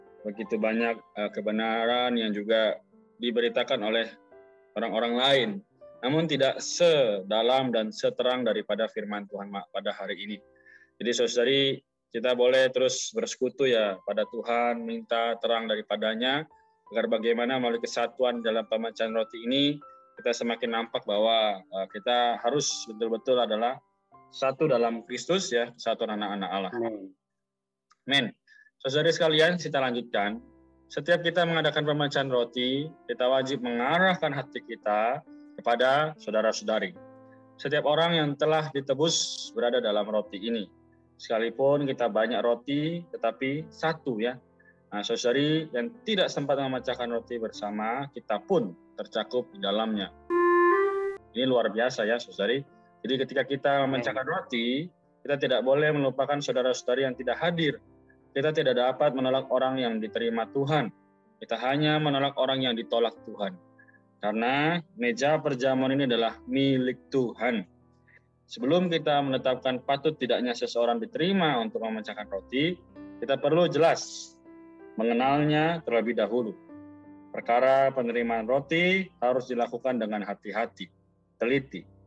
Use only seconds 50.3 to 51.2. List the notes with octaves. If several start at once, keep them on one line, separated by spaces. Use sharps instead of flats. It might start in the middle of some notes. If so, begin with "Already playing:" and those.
Already playing: F4
G4
G4